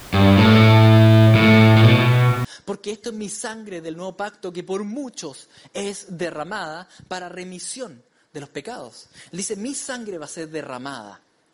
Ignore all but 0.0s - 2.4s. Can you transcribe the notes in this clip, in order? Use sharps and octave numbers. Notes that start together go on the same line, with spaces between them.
G2
A2
A2
A2
B2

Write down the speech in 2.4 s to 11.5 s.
Porque esto es mi sangre del nuevo pacto que por muchos es derramada para remisión de los pecados. Dice, mi sangre va a ser derramada.